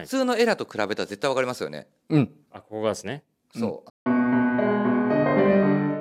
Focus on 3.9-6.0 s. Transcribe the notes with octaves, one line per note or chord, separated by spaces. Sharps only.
B2
B2
G#3
B2
D3 D#5
C5
G3 D5
D#5
D3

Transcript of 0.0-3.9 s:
普通のエラーと比べたら絶対分かりますよね。うん。あここがですねそう。